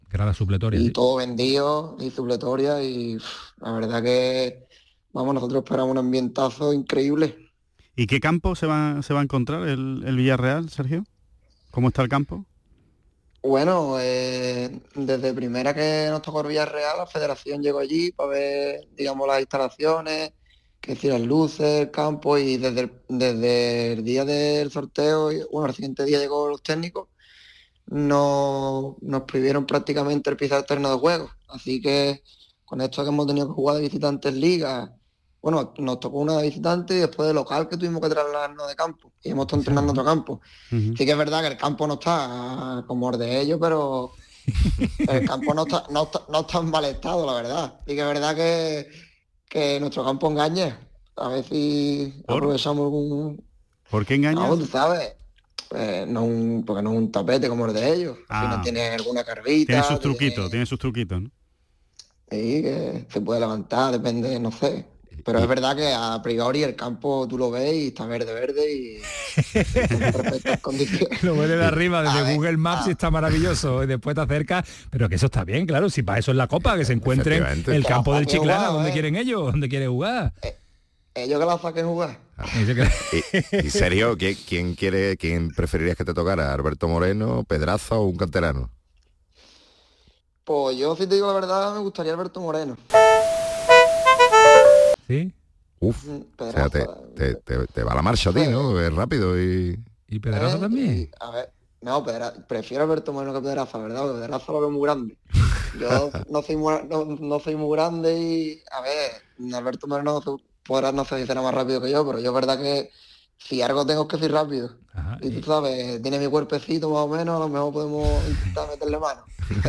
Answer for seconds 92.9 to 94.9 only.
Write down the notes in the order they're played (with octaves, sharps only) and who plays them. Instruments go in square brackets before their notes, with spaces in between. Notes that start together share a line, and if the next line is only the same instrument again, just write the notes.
[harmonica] A4 [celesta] E5
[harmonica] B4 [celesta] E5
[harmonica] C5
B4
A4
[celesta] D5
C5
D5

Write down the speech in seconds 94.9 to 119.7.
¿Sí? Uf, o sea, te, te, va la marcha a ti, ¿no? Es rápido y... ¿Y Pedraza también? a ver, no, prefiero a Alberto Moreno que Pedraza, ¿verdad? Porque Pedraza lo veo muy grande. Yo no soy muy, no, soy muy grande y, a ver, Alberto Moreno podrá no sé si será más rápido que yo, pero yo es verdad que si algo tengo que ser rápido. y tú sabes, tiene mi cuerpecito más o menos, a lo mejor podemos intentar meterle mano.